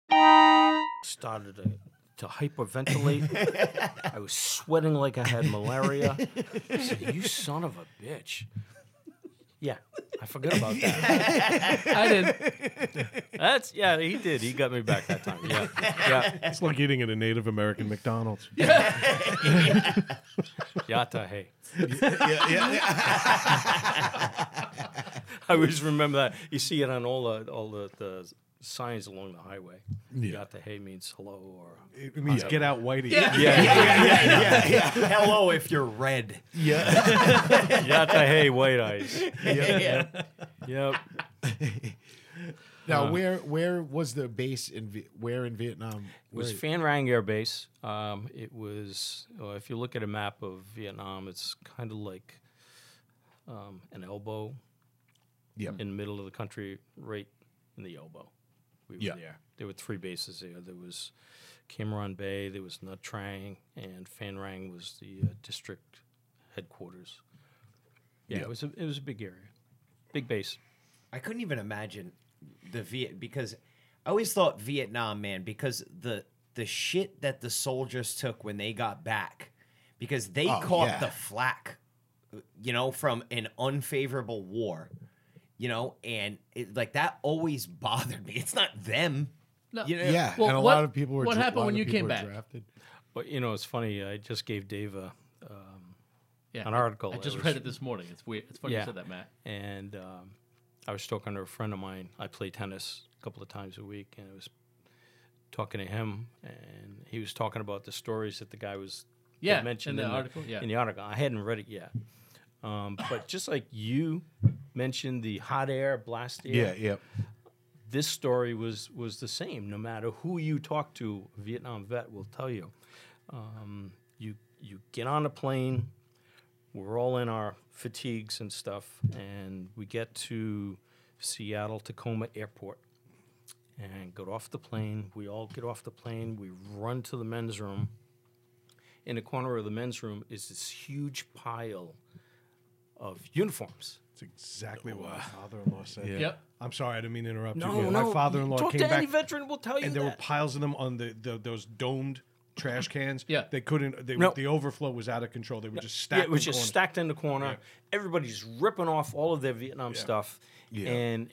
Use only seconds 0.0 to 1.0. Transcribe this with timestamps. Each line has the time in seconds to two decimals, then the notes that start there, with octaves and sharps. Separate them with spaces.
0.12 D#4 G5 A#5 B5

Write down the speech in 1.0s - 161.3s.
started to, to hyperventilate. I was sweating like I had malaria. I said, "You son of a bitch." Yeah, I forgot about that. I did. That's yeah, he did. He got me back that time. Yeah, yeah. It's like eating at a Native American McDonald's. Yata hey. Yeah. Yeah. I always remember that. You see it on all the all the, the signs along the highway. Yeah. Got the hey means hello or It means get out, whitey. Yeah. Yeah, yeah. Hello, if you're red. Yeah. Got the hey white eyes. Yeah. Yep. Now, where where was the base in where in Vietnam? It was Where- Phan Rang Air Base. Um, it was, well, if you look at a map of Vietnam, it's kind of like um, an elbow Yep. in the middle of the country, right in the elbow. We were Yeah. there. There were three bases there. There was Cam Ranh Bay, there was Nha Trang, and Phan Rang was the uh, district headquarters. Yeah, Yeah. it was a it was a big area, big base. I couldn't even imagine the Viet because I always thought Vietnam, man, because the the shit that the soldiers took when they got back, because they Oh, caught yeah. the flack, you know, from an unfavorable war, you know, and it, like that always bothered me. It's not them, No. you know. Yeah, Well, and a what- lot of people were. what dra- happened when you came back? Drafted. But you know, it's funny. I just gave Dave a, um, Yeah. an article. I that just was- read it this morning. It's weird. It's funny Yeah. you said that, Matt. and um, I was talking to a friend of mine. I play tennis a couple of times a week, and I was talking to him, and he was talking about the stories that the guy was Yeah, mentioned in the article, yeah. in the article. I hadn't read it yet, um, but just like you mentioned the hot air, blast air, Yeah, yeah, this story was was the same. No matter who you talk to, a Vietnam vet will tell you. Um, you you get on a plane, we're all in our fatigues and stuff, and we get to Seattle Tacoma Airport and get off the plane. We all get off the plane. We run to the men's room. In the corner of the men's room is this huge pile of uniforms. That's exactly what my father-in-law said. Yep. I'm sorry, I didn't mean to interrupt No, you. no. My father-in-law talk came to back, any veteran will tell you and there were that. piles of them on the, the those domed trash cans. Yeah. they couldn't. They, No. The overflow was out of control. They were just Yeah, stacked. it was in just corners. stacked in the corner. Everybody's ripping off all of their Vietnam stuff and